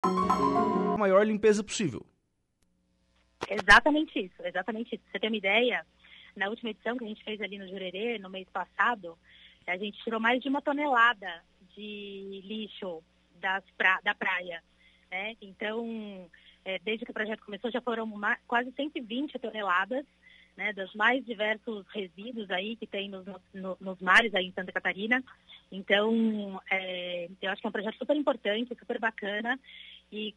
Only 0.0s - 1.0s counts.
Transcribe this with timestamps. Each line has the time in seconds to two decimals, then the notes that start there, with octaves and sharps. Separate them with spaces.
0.04 F#3 C6
0.17 C#6
0.22 C#2
0.30 C6
0.39 C#3 B5
0.55 A3 F5
0.73 F#3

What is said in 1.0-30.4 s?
maior limpeza possível. Exatamente isso, exatamente isso. Você tem uma ideia? Na última edição que a gente fez ali no Jurerê, no mês passado, a gente tirou mais de uma tonelada de lixo das pra, da praia. Né? Então, é, desde que o projeto começou, já foram quase 120 toneladas né, dos mais diversos resíduos aí que tem nos, no, nos mares aí em Santa Catarina. Então, é, eu acho que é um projeto super importante, super bacana. E